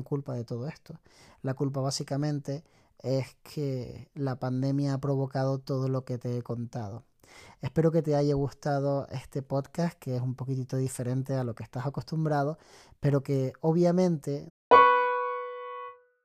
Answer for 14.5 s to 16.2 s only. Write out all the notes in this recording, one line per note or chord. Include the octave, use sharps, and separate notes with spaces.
B4 C#6